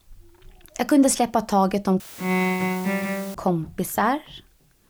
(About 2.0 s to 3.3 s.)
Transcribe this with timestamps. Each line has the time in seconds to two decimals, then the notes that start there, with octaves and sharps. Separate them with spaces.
2.21 F#3
2.85 G3